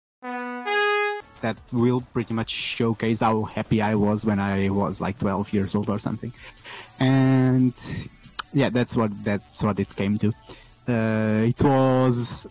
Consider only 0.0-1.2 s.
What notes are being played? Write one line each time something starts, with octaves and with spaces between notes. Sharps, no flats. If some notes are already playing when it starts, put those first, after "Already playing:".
B3
G#4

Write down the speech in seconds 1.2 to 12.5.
that will pretty much showcase how happy I was when I was like 12 years old or something, and yeah, that's what that's what it came to. Uh, it was